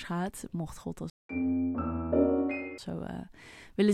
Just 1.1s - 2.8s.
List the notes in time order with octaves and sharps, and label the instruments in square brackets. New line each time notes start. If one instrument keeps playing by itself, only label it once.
[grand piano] F2 D7
E2 E6
C#4 D4 F#4 A#4 D5
C7 D#7